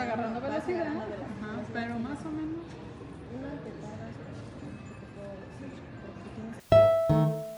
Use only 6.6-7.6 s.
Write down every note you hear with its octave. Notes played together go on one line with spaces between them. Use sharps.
G#2 E5
D#3 A3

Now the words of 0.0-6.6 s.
agarrando vas velocidad. agarrando velocidad. Ajá, pero más o menos. Una te tardas, ¿qué te puedo decir? Porque tienes